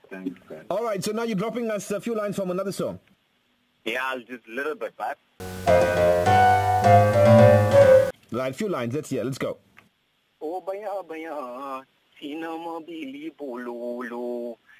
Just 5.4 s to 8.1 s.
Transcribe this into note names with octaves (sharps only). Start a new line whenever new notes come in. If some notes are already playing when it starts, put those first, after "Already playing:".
Already playing: F#2
F2 D#5 F5
F2
F2
G2 F#5
G#2 F5
G#2 D5
A2
G#2
G2 C#5
F2 C5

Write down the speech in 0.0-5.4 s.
Thanks, man. All right, so now you're dropping us a few lines from another song. Yeah, I'll just a little bit, but.